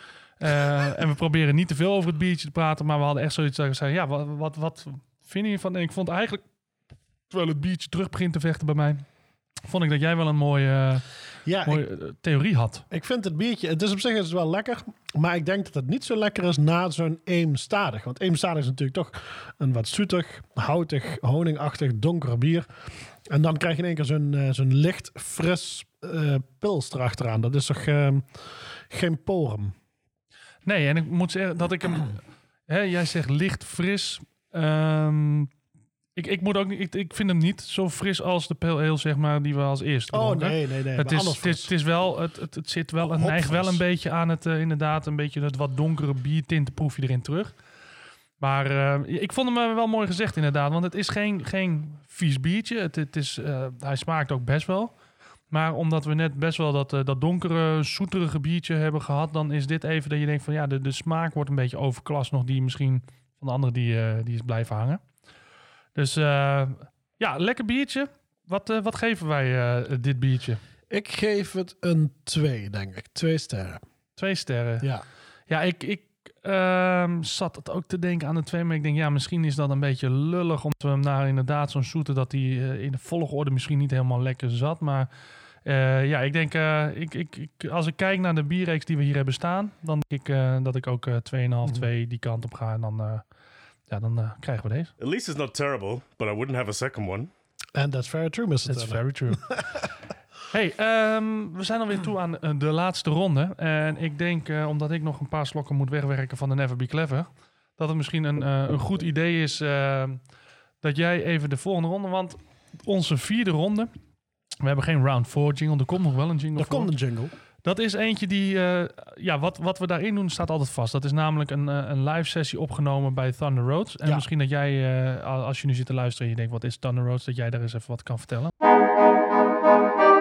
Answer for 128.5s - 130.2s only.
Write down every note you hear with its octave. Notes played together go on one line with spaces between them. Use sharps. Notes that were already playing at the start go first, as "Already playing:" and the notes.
G#3 B3 D#4
G#3 B3 D#4
G#3 B3 D#4
G#3 B3 D#4
D#4 G4 D5 G5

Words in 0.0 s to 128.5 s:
En we proberen niet te veel over het biertje te praten, maar we hadden echt zoiets dat we zeiden, ja, wat, wat, wat vind je van... En ik vond eigenlijk, terwijl het biertje terug begint te vechten bij mij, vond ik dat jij wel een mooie, Ja, mooie eh, theorie had. ik vind het biertje, het is op zich is het wel lekker, maar ik denk dat het niet zo lekker is na zo'n eemstadig. Want eemstadig is natuurlijk toch een wat zoetig, houtig, honingachtig, donker bier. En dan krijg je in één keer zo'n eh, zo'n licht, fris eh pils erachteraan. Dat is toch eh, geen porum? Nee, en ik moet zeggen dat ik hem... hè, jij zegt licht, fris. Ehm, ik, ik, moet ook, ik, ik vind hem niet zo fris als de pale ale, zeg maar, die we als eerste Oh dronken. nee, nee, nee. Het is, het, is, het is wel, het, het, het zit wel, het Hopfris. neigt wel een beetje aan het, eh, inderdaad, een beetje het wat donkere biertint proef je erin terug. Maar eh, ik vond hem eh, wel mooi gezegd inderdaad, want het is geen, geen vies biertje. Het, het is, hij smaakt ook best wel. Maar omdat we net best wel dat, dat donkere, zoeterige biertje hebben gehad, dan is dit even dat je denkt van ja, de, de smaak wordt een beetje overklast nog die misschien van de andere die, die is blijven hangen. Dus eh, ja, lekker biertje. Wat, eh, wat geven wij eh, dit biertje? Ik geef het een 2, denk ik. Twee sterren. Twee sterren. Ja. Ja, ik, ik ehm, zat het ook te denken aan de twee, maar ik denk ja, misschien is dat een beetje lullig omdat we hem naar inderdaad zo'n zoete dat hij in de volgorde misschien niet helemaal lekker zat. Maar ja, ik denk ik, ik, ik, als ik kijk naar de bierreeks die we hier hebben staan, dan denk ik eh, dat ik ook eh 2,5, 2 die kant op ga en dan, ja, dan eh, krijgen we deze. At least it's not terrible, but I wouldn't have a second one. And that's very true, Mr. That's very true. hey, ehm, we zijn alweer toe aan eh, de laatste ronde. En ik denk, eh, omdat ik nog een paar slokken moet wegwerken van de Never Be Clever, dat het misschien een, eh, een goed idee is eh, dat jij even de volgende ronde, want onze vierde ronde, we hebben geen round 4 jingle, er komt nog wel een jingle Er voor. komt een jingle. Dat is eentje die, eh, ja, wat, wat we daarin doen staat altijd vast. Dat is namelijk een, eh, een live sessie opgenomen bij Thunder Roads. En Ja. misschien dat jij, eh, al- als je nu zit te luisteren en je denkt, wat is Thunder Roads? Dat jij daar eens even wat kan vertellen.